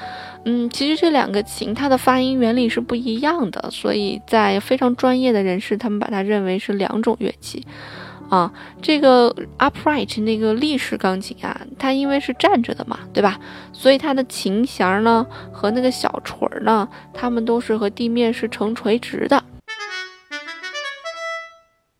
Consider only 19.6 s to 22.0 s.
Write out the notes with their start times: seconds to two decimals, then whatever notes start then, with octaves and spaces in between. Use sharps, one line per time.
19.69 A4
19.79 G#4
19.89 F#4
20.32 D4
20.47 E4
20.63 F#4
20.74 D5
20.84 C#5
21.05 E5
21.15 E5